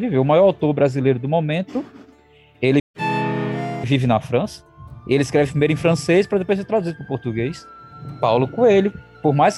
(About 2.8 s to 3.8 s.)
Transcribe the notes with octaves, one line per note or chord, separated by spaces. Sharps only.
C3 E3 G#3 A5
F5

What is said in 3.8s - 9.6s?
vive na França. Ele escreve primeiro em francês para depois ser traduzido para português. Paulo Coelho. Por mais